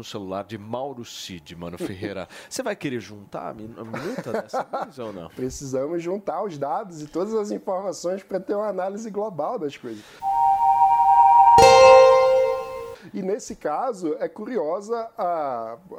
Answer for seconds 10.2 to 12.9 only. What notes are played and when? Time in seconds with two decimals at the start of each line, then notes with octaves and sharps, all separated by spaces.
10.22 G5 A#5
11.58 A#4 C5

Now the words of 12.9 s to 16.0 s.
E nesse caso, é curiosa a